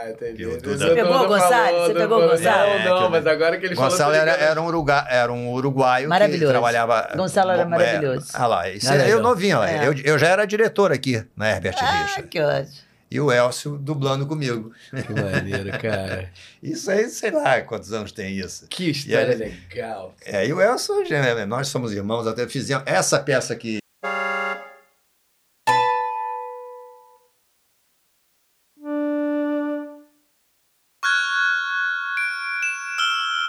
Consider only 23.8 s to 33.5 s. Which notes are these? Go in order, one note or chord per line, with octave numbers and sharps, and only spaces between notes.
G3 G#4 C#5 F5
B4 A5
D4
C#6 F6 F#6 G#6
D7
E7
E6 F6 G7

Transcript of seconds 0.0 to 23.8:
Entendi. Que o Duda- Isso Você pegou o Gonçalo? Você pegou o. Gonçalo? Não, É, não, eu- mas agora que ele falou. Gonçalo era, era, um era um uruguaio Maravilhoso. que trabalhava. Gonçalo era é, maravilhoso. Ah lá, isso Era é, eu legal. novinho, É. eu, eu já era diretor aqui na Herbert Ah, que ótimo. E o Elcio dublando comigo. Que maneiro, cara. Isso aí, sei lá quantos anos tem isso. Que história E aí- legal. É, e o Elcio, já- nós somos irmãos, até fizemos essa peça que.